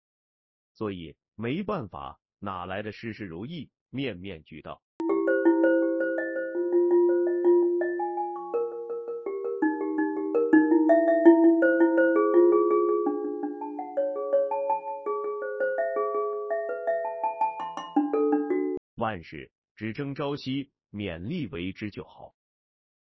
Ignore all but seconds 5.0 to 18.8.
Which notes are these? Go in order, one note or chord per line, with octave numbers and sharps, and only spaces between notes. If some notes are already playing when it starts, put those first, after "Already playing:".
Already playing: E4
G4
C5
E4
C5
G4
C5
D#5
C5
F4
F4
F4
C5
D#5
F4
F4
D#5
G#5
G#5
C#6
A#4
A#4
A#4
A#4
G4
A#4
D#4
G4
D#4
G4
A#4
D#4
E4
E5
E5
E4
E4
C5
E4
C5
G#4
F4
G#4
G#4
G#4
D4
D4
D4
A5
F#5
C#5
G#4
C#5
A5
A5
A5
G#4
G#4
C5
C5
E5
G#4
G#4
G#4
E5
B4
E5
A5
A5
A5
C6
C6
D4
A4
D4
F#4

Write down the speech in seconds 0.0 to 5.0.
所以没办法，哪来的事事如意，面面俱到？